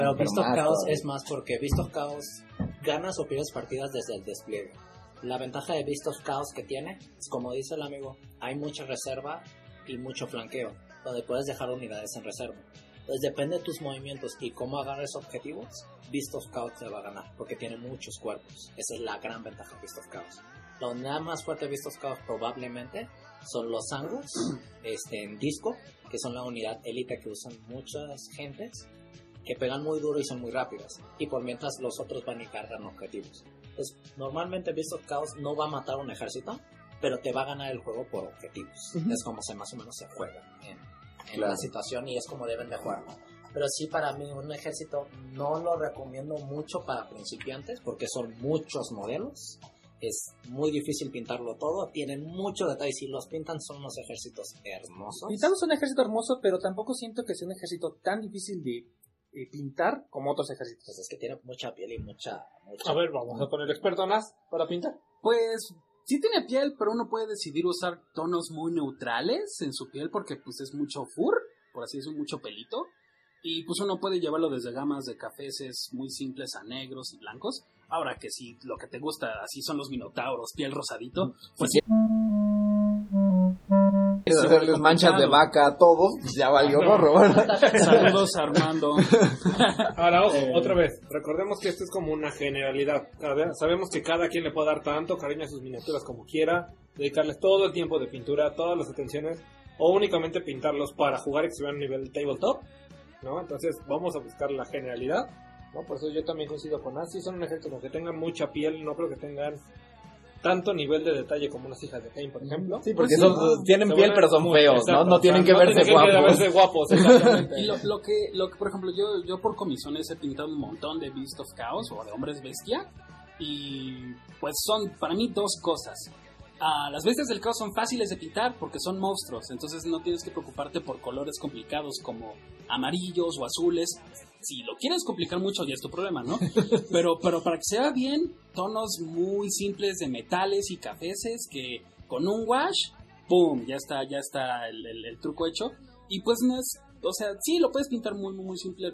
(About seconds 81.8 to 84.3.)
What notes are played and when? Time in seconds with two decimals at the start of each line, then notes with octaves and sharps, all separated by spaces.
81.89 A3
82.09 A3
82.30 G#3
83.10 G3
83.30 F#3
83.71 G3
83.91 G3